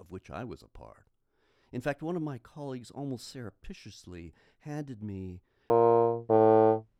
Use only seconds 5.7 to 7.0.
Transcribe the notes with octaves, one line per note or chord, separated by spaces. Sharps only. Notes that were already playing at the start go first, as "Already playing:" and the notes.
Already playing: A#2
A2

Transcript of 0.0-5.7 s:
of which I was a part. In fact, one of my colleagues almost surreptitiously handed me